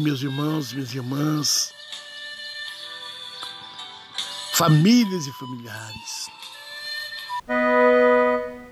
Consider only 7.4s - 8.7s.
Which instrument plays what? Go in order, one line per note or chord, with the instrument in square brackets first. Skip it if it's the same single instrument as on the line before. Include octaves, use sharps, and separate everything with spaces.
[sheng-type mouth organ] B3 B4 D#5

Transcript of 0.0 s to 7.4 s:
meus irmãos, minhas irmãs, famílias e familiares.